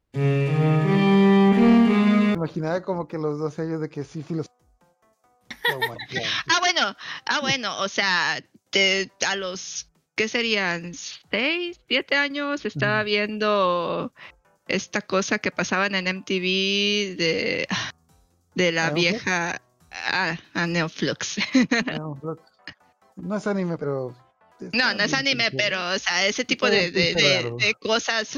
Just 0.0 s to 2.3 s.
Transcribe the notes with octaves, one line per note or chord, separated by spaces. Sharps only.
C#3
D#3
G3
A#3
G#3